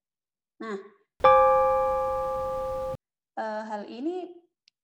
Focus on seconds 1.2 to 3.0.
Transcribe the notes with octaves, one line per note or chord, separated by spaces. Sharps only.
C5 G#5 D6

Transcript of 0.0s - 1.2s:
Nah,